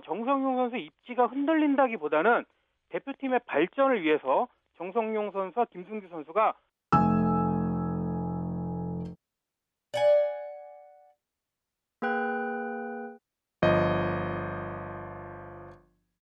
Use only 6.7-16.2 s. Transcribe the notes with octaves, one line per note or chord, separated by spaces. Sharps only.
F1 A3 G#5 E6
D5 F#5 G#5
A#3 G#4 B4 G5 F#6
G1 F3 D#5